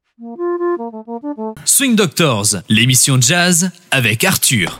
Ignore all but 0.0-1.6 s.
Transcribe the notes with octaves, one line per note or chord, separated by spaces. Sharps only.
A#3
F4
F4
A#3
A3
A#3
D4
A3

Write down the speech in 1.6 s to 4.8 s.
Swing Doctors, l'émission de jazz avec Arthur.